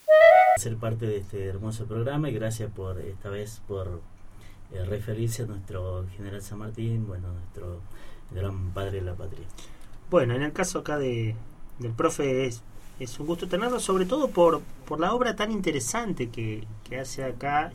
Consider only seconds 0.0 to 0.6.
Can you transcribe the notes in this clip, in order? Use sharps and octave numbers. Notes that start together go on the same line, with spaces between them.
D#5
E5
F#5